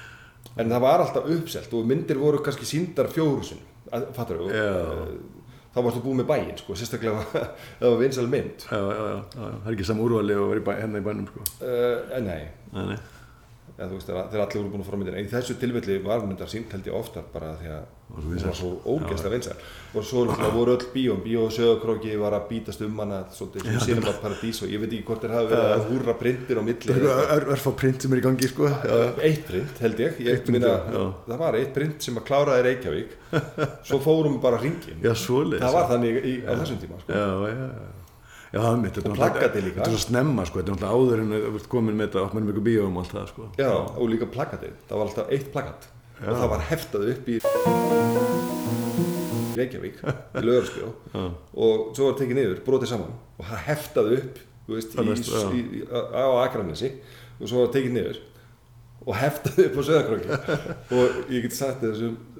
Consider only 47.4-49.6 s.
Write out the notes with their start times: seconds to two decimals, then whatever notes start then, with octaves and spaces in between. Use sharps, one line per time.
47.44 C#5
47.55 B4
47.65 F3 A#3 A#4
47.82 D#4
47.90 A#3 A#4
47.99 A#2
48.15 A#3 B3 B4
48.32 F3
48.48 D#4
48.65 A#2
48.82 A#3
48.97 F3
49.15 D#4
49.31 A#2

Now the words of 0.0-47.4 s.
en það var alltaf uppselt og myndir voru kannski síndar fjórusun fattur þú? Já. þá varstu búið með bæinn sko, sérstaklega það var vinsal mynd já, já, já, já, það er ekki saman úrvali og verið hérna í bænum sko. uh, nei, Nei, nei, eða, þú veist, þegar allir voru búin að fara á myndin en í þessu tilfelli var myndar sínd held ég oftar bara því að Var hún var svo ógeðslega vinsal og svo voru öll bíó bíó og sögurkróki var að bítast um hana svolítið sem Cinema Paradís og ég veit ekki hvort þeir hafi verið að húrra printir á milli það er örfá print sem er í gangi sko. eitt print held ég, ég minna, það var eitt print sem að kláraði Reykjavík. Svo fórum bara hringin það var þannig á þessum tíma sko. já, já, já Já, það mitt, þetta Og plakatið líka. Þetta er svo snemma, sko, þetta er náttúrulega áður en þú ert komin með þetta, átt mann ykkur bíóum og allt það, sko. Já, og líka plakatið, það var alltaf eitt plakat og það var heftað upp í